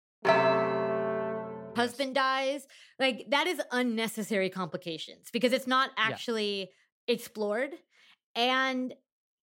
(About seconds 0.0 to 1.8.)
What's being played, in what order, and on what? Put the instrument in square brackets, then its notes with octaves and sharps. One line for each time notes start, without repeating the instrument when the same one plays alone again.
[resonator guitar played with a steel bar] F#2 C3 E5 [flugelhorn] A3 [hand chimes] G4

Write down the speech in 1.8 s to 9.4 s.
husband dies. Like that is unnecessary complications because it's not actually explored. And